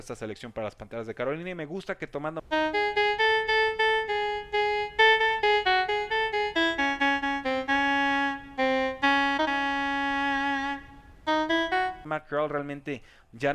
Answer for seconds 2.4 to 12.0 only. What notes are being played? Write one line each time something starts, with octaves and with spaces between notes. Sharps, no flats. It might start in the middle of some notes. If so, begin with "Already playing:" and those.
D#4
G#4
G#4
A4
A4
A4
G#4
G#4
A4
A4
G#4
F#4
G#4
A4
G#4
E4
C#4
C#4
C#4
C4
C#4
C4
C#4
D#4
C#4
D#4
E4
F#4